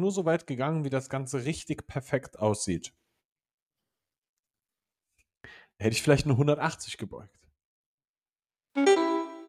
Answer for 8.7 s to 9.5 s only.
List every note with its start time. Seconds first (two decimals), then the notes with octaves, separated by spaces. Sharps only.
8.76 C#4
8.86 G4
8.96 E4